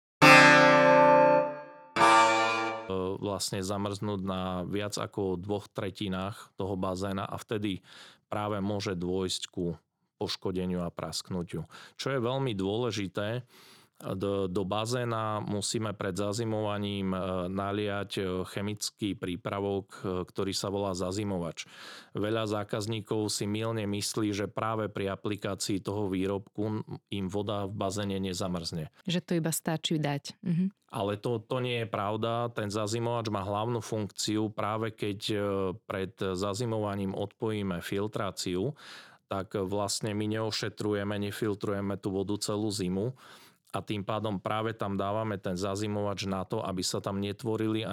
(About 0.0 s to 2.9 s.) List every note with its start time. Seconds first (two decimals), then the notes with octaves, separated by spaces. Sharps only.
0.22 D3 F3 C4
1.96 A2 A#3